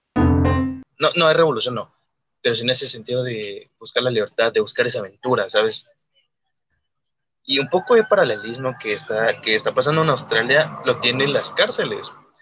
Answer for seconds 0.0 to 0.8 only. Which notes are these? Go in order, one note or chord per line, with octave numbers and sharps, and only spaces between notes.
F1 F2 D3 B3
C4